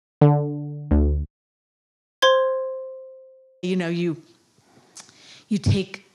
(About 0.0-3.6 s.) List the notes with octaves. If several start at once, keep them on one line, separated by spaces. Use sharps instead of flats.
D3
D2
C5 C6 G#6